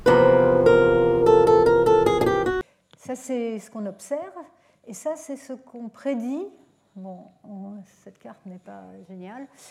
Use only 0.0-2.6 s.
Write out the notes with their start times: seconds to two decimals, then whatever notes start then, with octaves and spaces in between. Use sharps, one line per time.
0.06 E2 C3 F3 A#3 B4
0.66 A#4
1.26 A4
1.47 A4
1.66 A#4
1.86 A4
2.06 G#4
2.21 G#4
2.26 G4
2.46 F#4